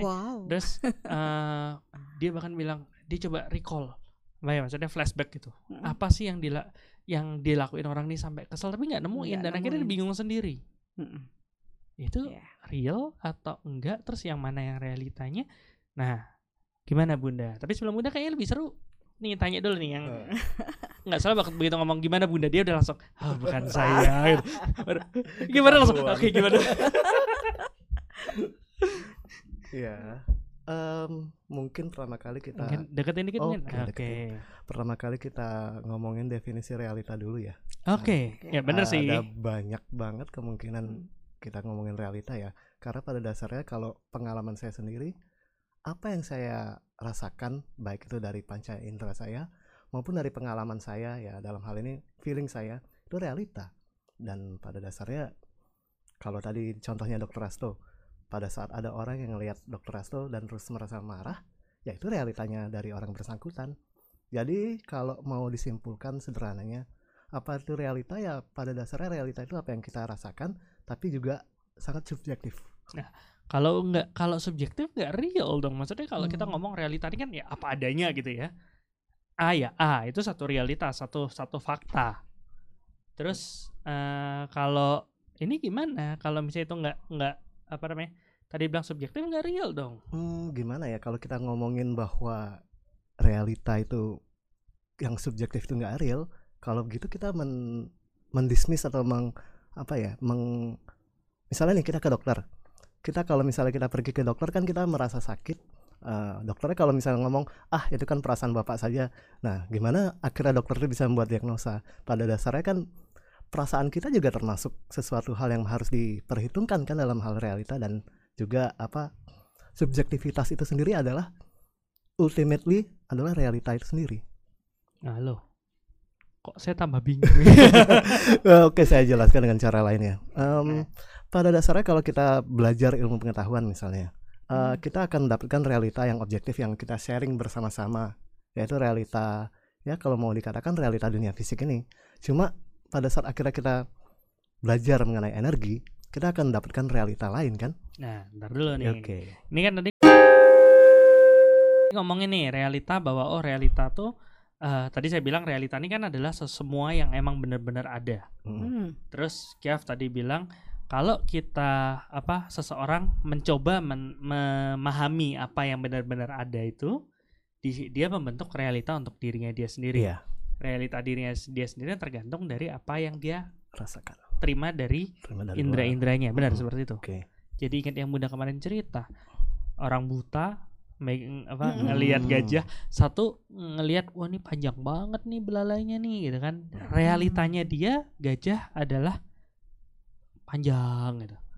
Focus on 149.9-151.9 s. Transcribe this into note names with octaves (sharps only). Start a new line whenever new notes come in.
D#4 G4 G#4 C5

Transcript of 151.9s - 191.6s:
ngomongin nih realita bahwa oh realita tuh eh, tadi saya bilang realita ini kan adalah semua yang emang benar-benar ada. Mm. Hmm. Terus Kiaf tadi bilang kalau kita apa seseorang mencoba men- memahami apa yang benar-benar ada itu di- dia membentuk realita untuk dirinya dia sendiri. Iya, Realita dirinya dia sendiri tergantung dari apa yang dia rasakan. terima dari Terima dari indera-inderanya. Benar Hmm. seperti itu. Oke. Jadi ingat yang Bunda kemarin cerita orang buta apa Mm-mm. ngelihat gajah satu ngelihat wah ini panjang banget nih belalainya nih gitu kan realitanya dia gajah adalah panjang gitu